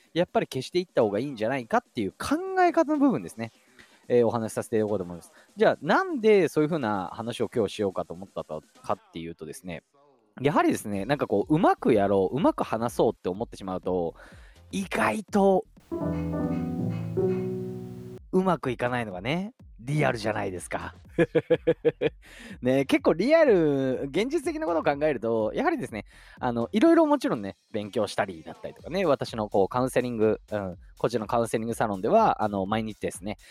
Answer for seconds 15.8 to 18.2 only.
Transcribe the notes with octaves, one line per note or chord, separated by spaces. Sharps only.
E4
E2 E3 D4
D4
F#2 E3 B3
A2 E3
B2 F#3